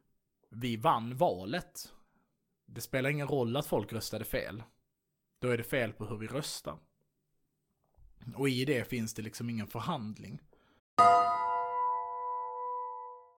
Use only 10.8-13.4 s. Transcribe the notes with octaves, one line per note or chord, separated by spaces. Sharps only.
B4 F5 A5 B5 D#6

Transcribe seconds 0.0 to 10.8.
vi vann valet. Det spelar ingen roll att folk röstade fel. Då är det fel på hur vi röstar. Och i det finns det liksom ingen förhandling.